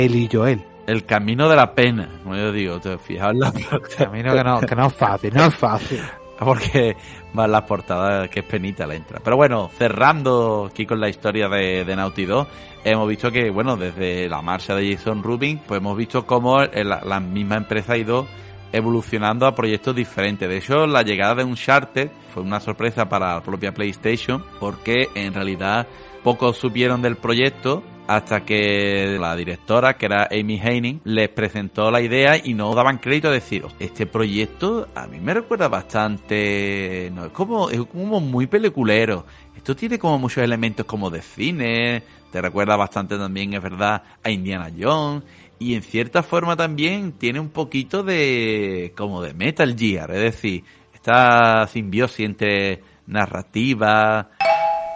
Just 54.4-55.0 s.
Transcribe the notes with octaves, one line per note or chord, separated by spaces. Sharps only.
E5 G5 G#5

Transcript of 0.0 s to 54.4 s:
él y Joel. El camino de la pena, como yo digo, te fijas en la Camino que no, que no es fácil, no es fácil. porque más las portadas que es penita la entra. Pero bueno, cerrando aquí con la historia de, de Naughty Dog, hemos visto que, bueno, desde la marcha de Jason Rubin, pues hemos visto cómo la, la misma empresa ha ido evolucionando a proyectos diferentes. De hecho, la llegada de Uncharted fue una sorpresa para la propia PlayStation, porque en realidad pocos supieron del proyecto hasta que la directora, que era Amy Heining, les presentó la idea y no daban crédito a decir, este proyecto a mí me recuerda bastante, no, es como, es como muy peliculero. Esto tiene como muchos elementos como de cine, te recuerda bastante también, es verdad, a Indiana Jones. Y en cierta forma también tiene un poquito de, como de Metal Gear, es decir, esta simbiosis entre narrativa,